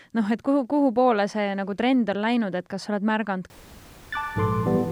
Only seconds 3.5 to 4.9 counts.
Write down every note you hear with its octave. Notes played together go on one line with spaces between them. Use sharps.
A5 D6 F#6 A6
A#1 G#2 A4 C6 D6
E3 G3 B3